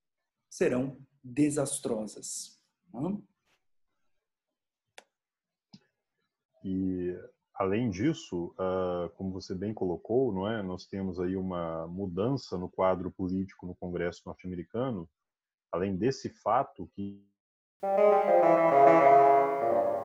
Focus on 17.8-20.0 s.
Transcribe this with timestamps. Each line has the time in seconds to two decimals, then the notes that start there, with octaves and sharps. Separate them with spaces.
17.83 G3
17.97 G#3
18.12 G3
18.27 F3
18.42 E3
18.57 E3
18.71 C#3
18.86 E3
19.01 C#3
19.61 A#2
19.71 G2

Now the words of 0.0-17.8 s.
serão desastrosas. E além disso, uh, como você bem colocou, não é? Nós temos aí uma mudança no quadro político no Congresso norte-americano. Além desse fato que